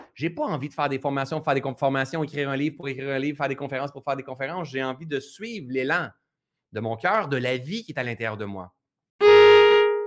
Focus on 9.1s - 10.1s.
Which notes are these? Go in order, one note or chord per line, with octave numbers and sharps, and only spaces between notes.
G#4 A#4